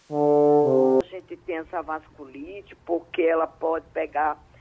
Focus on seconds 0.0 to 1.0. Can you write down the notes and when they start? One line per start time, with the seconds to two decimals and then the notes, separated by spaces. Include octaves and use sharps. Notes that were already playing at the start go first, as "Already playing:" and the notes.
0.11 D3
0.64 C3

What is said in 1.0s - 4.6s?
gente tem essa vasculite, porque ela pode pegar